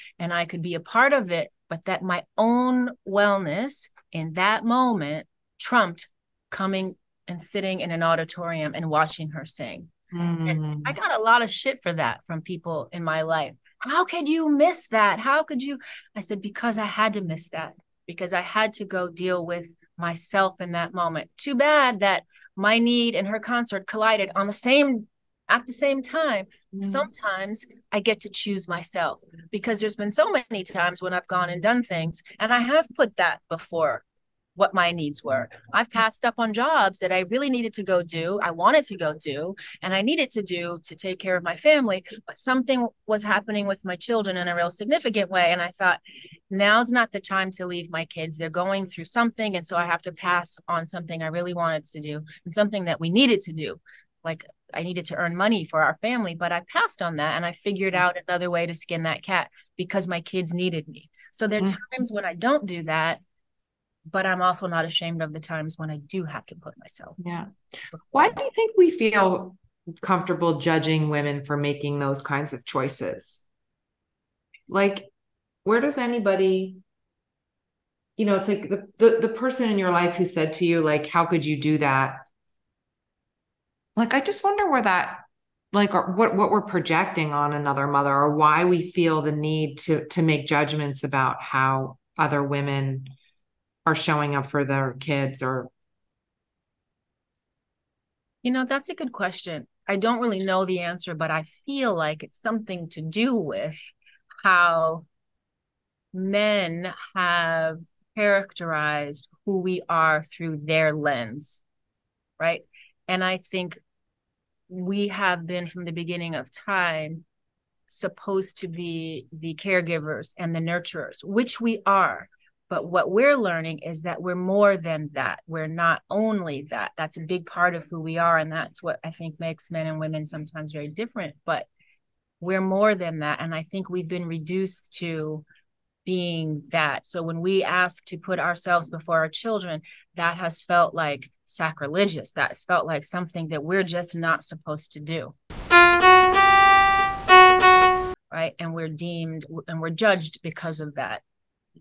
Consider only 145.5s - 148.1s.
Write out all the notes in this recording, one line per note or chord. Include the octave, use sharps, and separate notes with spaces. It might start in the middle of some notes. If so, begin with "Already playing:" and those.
F4
F#4
G4
F#4
F#4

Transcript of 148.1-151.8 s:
Right. And we're deemed and we're judged because of that